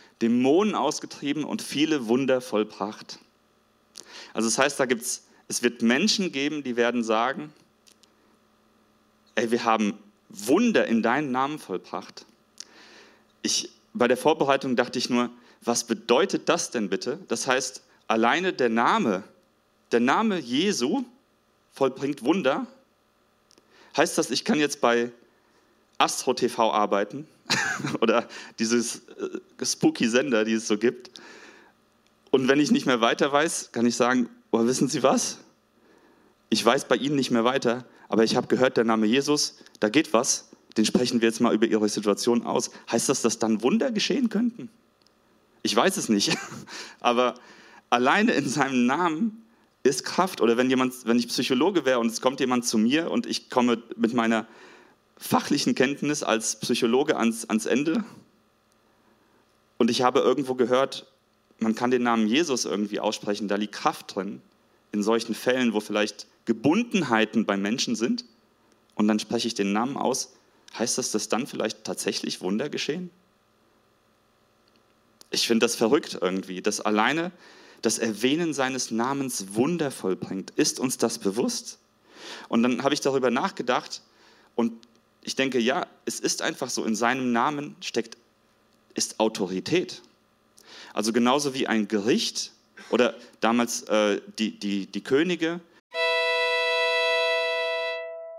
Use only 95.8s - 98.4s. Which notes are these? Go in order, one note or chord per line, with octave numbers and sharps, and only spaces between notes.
B4 E5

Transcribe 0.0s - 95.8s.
Dämonen ausgetrieben und viele Wunder vollbracht. Also das heißt, da gibt's, es wird Menschen geben, die werden sagen, ey, wir haben Wunder in deinem Namen vollbracht. Ich, bei der Vorbereitung dachte ich nur, was bedeutet das denn bitte? Das heißt, alleine der Name, der Name Jesu vollbringt Wunder. Heißt das, ich kann jetzt bei Astro TV arbeiten oder dieses äh, spooky Sender, die es so gibt. Und wenn ich nicht mehr weiter weiß, kann ich sagen, oh, wissen Sie was? Ich weiß bei Ihnen nicht mehr weiter, aber ich habe gehört, der Name Jesus, da geht was. Den sprechen wir jetzt mal über Ihre Situation aus. Heißt das, dass dann Wunder geschehen könnten? Ich weiß es nicht. Aber alleine in seinem Namen ist Kraft. Oder wenn jemand, wenn ich Psychologe wäre und es kommt jemand zu mir und ich komme mit meiner fachlichen Kenntnis als Psychologe ans, ans Ende und ich habe irgendwo gehört, man kann den Namen Jesus irgendwie aussprechen, da liegt Kraft drin, in solchen Fällen, wo vielleicht Gebundenheiten bei Menschen sind, und dann spreche ich den Namen aus, heißt das, dass dann vielleicht tatsächlich Wunder geschehen? Ich finde das verrückt irgendwie, dass alleine das Erwähnen seines Namens Wunder vollbringt. Ist uns das bewusst? Und dann habe ich darüber nachgedacht und ich denke, ja, es ist einfach so, in seinem Namen steckt ist Autorität. Also genauso wie ein Gericht oder damals äh, die, die, die Könige,